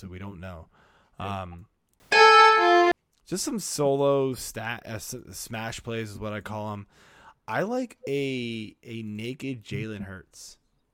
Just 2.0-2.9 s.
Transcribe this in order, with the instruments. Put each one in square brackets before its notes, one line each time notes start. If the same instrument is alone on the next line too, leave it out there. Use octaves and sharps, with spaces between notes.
[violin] A4 E6 [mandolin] G#5
[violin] F4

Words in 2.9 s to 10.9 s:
just some solo stat uh, smash plays is what I call them. I like a a naked Jalen Hurts.